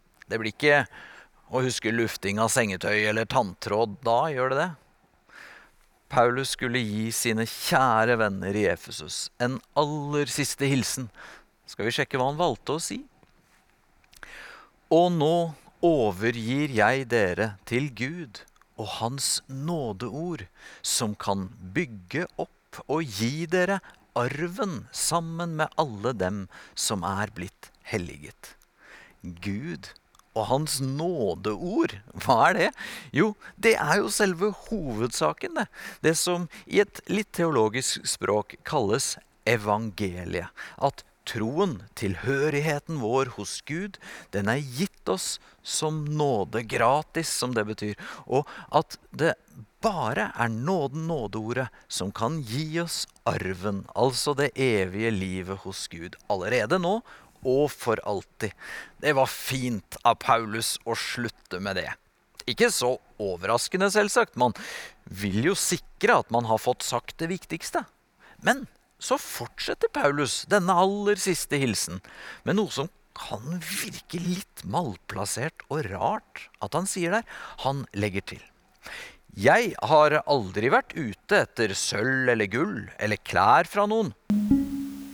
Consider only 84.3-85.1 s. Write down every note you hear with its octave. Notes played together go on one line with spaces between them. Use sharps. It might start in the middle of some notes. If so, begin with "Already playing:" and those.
Already playing: G#3
C#4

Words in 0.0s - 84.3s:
Det blir ikke å huske lufting av sengetøy eller tanntråd. Da gjør det det. Paulus skulle gi sine kjære venner i Efesus en aller siste hilsen. Skal vi sjekke hva han valgte å si? Og nå overgir jeg dere til Gud og Hans nådeord, som kan bygge opp og gi dere arven sammen med alle dem som er blitt helliget. Gud og hans nådeord, hva er det? Jo, det er jo selve hovedsaken, det. Det som i et litt teologisk språk kalles evangeliet. At troen, tilhørigheten vår hos Gud, den er gitt oss som nåde, gratis, som det betyr. Og at det bare er nåden, nådeordet, som kan gi oss arven, altså det evige livet hos Gud, allerede nå og for alltid. Det var fint av Paulus å slutte med det. Ikke så overraskende, selvsagt. Man vil jo sikre at man har fått sagt det viktigste. Men så fortsetter Paulus denne aller siste hilsen med noe som kan virke litt malplassert og rart at han sier der. Han legger til. Jeg har aldri vært ute etter sølv eller gull eller klær fra noen.